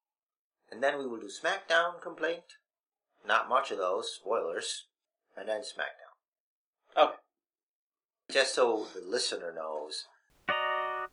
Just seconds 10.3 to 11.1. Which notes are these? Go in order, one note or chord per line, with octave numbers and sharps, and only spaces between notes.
F#4 D5 D#5 A#5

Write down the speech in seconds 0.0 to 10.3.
And then we will do SmackDown complaint. Not much of those, spoilers. And then SmackDown. Okay. Just so the listener knows